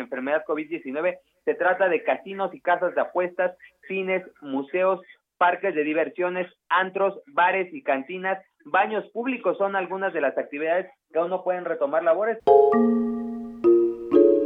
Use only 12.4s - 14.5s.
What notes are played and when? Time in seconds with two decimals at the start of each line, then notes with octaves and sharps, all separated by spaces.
12.47 G#4 A4 C5 F5 G#5
12.72 A#3 D6
13.64 F4 A#4
14.12 D4 D#4 F4 G#4 A4 C#5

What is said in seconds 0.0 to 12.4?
enfermedad COVID-19. Se trata de casinos y casas de apuestas, cines, museos, parques de diversiones, antros, bares y cantinas, baños públicos son algunas de las actividades que aún no pueden retomar labores,